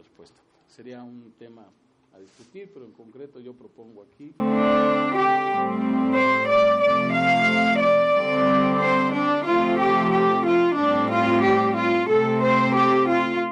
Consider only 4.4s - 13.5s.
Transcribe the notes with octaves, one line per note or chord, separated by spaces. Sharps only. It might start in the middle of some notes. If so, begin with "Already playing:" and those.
Already playing: D3 A3 C4
D4
G4
A2 G3 C4
C5
D5
C3 F3 A3 D5
F5
D5
D3 G3 C4
C5
D4
C3 F3 A3 C4 F4
G4
G4
F4
A2 G3 C4 D4
F4
G4
F4
C3 A3 C4 A4
C5
G4
F4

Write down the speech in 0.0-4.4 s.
respuesta. Sería un tema a discutir, pero en concreto yo propongo aquí